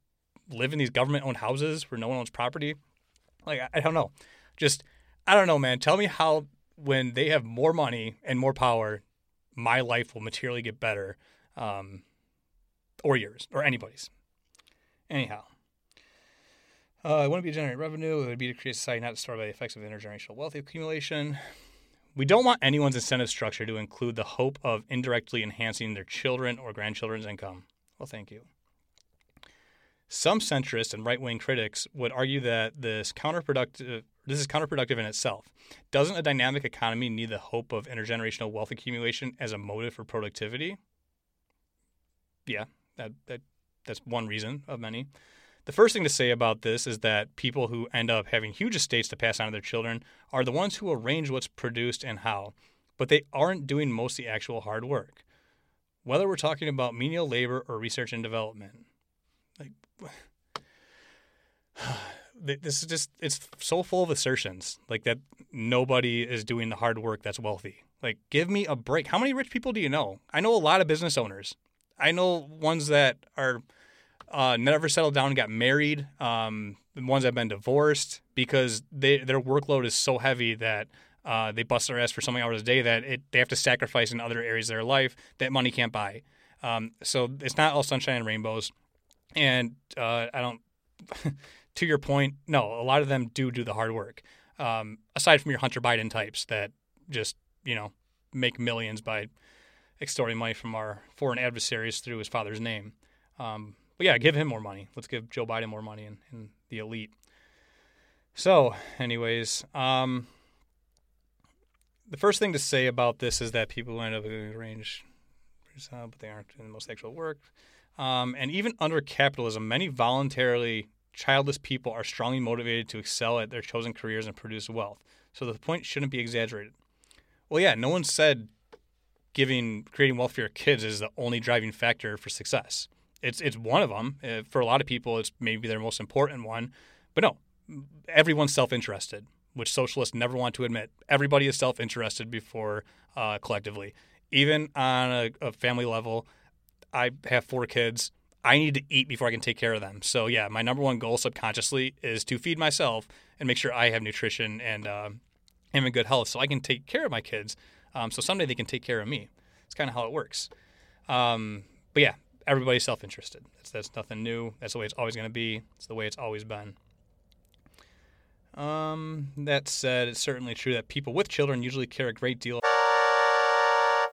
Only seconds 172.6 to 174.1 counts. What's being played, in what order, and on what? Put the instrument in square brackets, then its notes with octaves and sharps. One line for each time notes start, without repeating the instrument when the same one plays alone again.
[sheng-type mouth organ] A#4 C#5 D5 F#5 A5 A#5